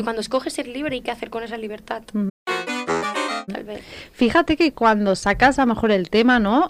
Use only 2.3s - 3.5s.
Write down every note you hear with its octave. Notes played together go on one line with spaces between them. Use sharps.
F3 A3 A#3 F4 F#4
B3 D4 B4
E2
G#3 D5
D4 D#4 F#4 G4 C5 C#5
A3 C4 D4 D#5 F5